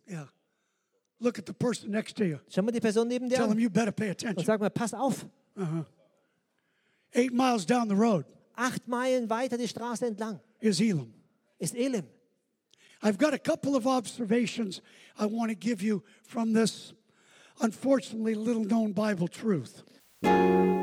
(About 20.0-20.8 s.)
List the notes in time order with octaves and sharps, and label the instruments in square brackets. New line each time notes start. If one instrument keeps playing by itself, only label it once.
[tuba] F#2 [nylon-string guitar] F4 G#4 C#5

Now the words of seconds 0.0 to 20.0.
Yeah. Look at the person next to you. Schau mal die Person neben dir Tell him an you better pay und attention. sag mal, pass auf. Eight miles down the road Acht Meilen weiter die Straße entlang is Elam. ist Elim. I've got a couple of observations I want to give you from this unfortunately little known Bible truth.